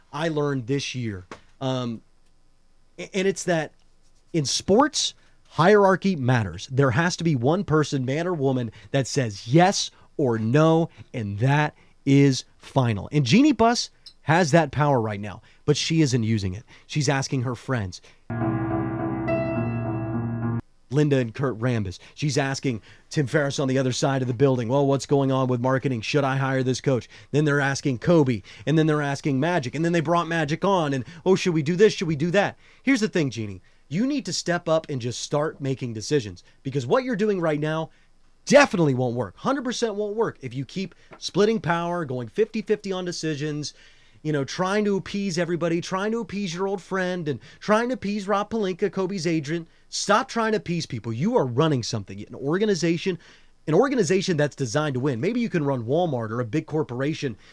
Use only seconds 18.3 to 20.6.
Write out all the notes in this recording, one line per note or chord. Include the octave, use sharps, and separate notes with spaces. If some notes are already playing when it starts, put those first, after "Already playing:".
Already playing: C2 A#2
C2
C2
C2
C2 E5
A#2
C2
A#2
A#2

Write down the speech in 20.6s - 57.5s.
Linda and Kurt Rambis. She's asking Tim Harris on the other side of the building, well, what's going on with marketing? Should I hire this coach? Then they're asking Kobe, and then they're asking Magic, and then they brought Magic on, and oh, should we do this? Should we do that? Here's the thing, Jeanie. You need to step up and just start making decisions because what you're doing right now definitely won't work. 100% won't work if you keep splitting power, going 50 50 on decisions, you know, trying to appease everybody, trying to appease your old friend, and trying to appease Rob Pelinka, Kobe's agent. Stop trying to appease people. You are running something, an organization, an organization that's designed to win. Maybe you can run Walmart or a big corporation